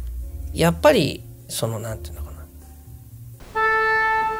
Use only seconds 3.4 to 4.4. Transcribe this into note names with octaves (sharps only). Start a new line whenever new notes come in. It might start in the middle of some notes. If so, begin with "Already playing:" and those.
A4 A5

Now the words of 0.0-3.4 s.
やっぱりそのなんていうのかな。